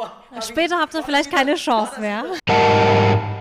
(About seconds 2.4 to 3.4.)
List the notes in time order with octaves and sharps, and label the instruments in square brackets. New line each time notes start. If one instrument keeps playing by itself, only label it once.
[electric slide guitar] G#2 G3 A#4 D#5 F#5 A5